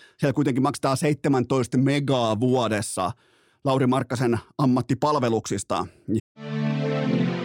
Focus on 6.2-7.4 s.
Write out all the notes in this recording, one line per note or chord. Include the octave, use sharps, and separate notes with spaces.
D3 A3 D4
C4
C3 F3 B3 C4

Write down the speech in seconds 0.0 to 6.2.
Siellä kuitenkin maksetaan 17 megaa vuodessa Lauri Markkasen ammattipalveluksista.